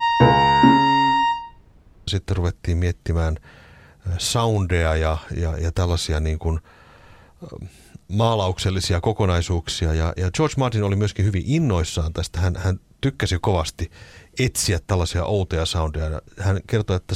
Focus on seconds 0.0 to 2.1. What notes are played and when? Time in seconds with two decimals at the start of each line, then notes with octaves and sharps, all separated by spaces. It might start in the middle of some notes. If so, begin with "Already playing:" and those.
Already playing: A#5
0.20 C#2
0.63 C#3